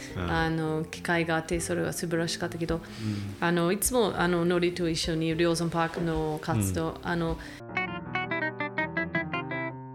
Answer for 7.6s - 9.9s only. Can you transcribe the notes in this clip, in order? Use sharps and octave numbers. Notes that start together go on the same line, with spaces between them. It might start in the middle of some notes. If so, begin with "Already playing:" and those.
Already playing: A#2
B1
F#4
E2 F4
B2
F#4
G3
E4
B2 D#4
G3 D4
E2 D#4
F2 E4
D#3 E4
C3 F4
C3 E4
C3